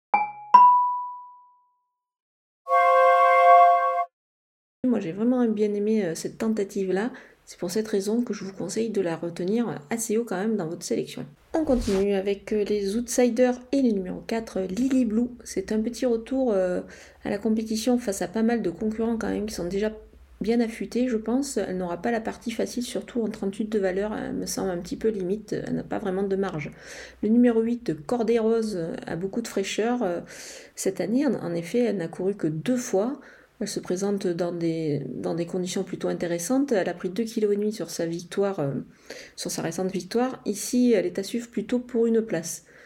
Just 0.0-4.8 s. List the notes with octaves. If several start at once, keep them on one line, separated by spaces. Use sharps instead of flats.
G#5
B5
C5 F5 C#6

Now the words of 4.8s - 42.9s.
Moi, j'ai vraiment bien aimé cette tentative-là. C'est pour cette raison que je vous conseille de la retenir assez haut quand même dans votre sélection. On continue avec euh, les outsiders et le numéro 4, Lily Blue. C'est un petit retour euh, à la compétition face à pas mal de concurrents quand même qui sont déjà bien affûtés, je pense. Elle n'aura pas la partie facile, surtout en 38 de valeur, elle me semble un petit peu limite, elle n'a pas vraiment de marge. Le numéro 8, Cordée Rose, a beaucoup de fraîcheur. Euh, cette année, en effet, elle n'a couru que deux fois. Elle se présente dans des, conditions plutôt intéressantes. Elle a pris 2,5 kg sur sa victoire, euh, sur sa récente victoire. Ici, elle est à suivre plutôt pour une place.